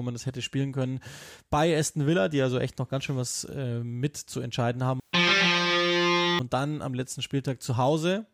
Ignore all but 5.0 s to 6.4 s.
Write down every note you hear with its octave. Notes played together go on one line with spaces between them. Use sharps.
F3
G3
F3